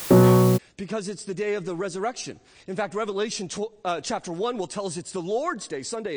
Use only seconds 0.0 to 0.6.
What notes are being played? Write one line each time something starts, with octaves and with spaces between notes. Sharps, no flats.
B2 F#3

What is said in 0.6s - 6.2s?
because it's the day of the resurrection. In fact, Revelation tw- uh, chapter 1 will tell us it's the Lord's day, Sunday